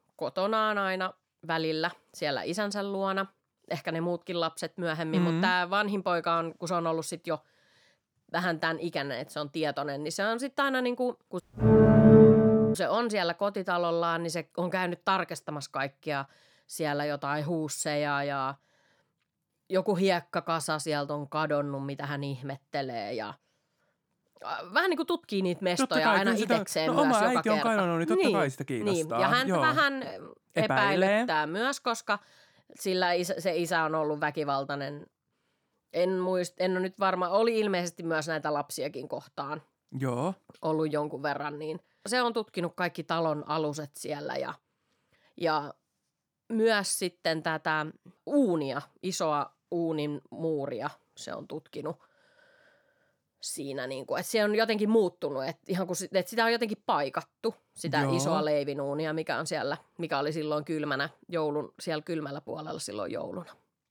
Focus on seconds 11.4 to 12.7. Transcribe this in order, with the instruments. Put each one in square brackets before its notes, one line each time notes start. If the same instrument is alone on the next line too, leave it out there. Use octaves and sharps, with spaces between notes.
[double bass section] A#1 A2 D3 G#3 A3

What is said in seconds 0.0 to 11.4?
kotonaan aina välillä siellä isänsä luona. Ehkä ne muutkin lapset myöhemmin, mm-hmm. mutta tämä vanhin poika on, kun se on ollut sitten jo vähän tämän ikäinen, että se on tietoinen, niin se on sitten aina niin kuin, kun